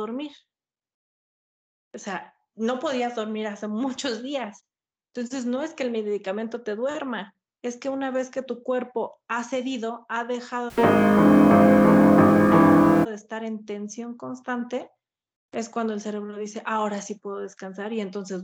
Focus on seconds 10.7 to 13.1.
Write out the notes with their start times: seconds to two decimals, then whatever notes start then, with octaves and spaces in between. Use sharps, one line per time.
10.78 A#3
10.83 G#1 G#3
11.16 G2 E3 C4
11.51 G#1 C4
11.84 G2 E3 G#3
12.18 G#1
12.50 G2 E3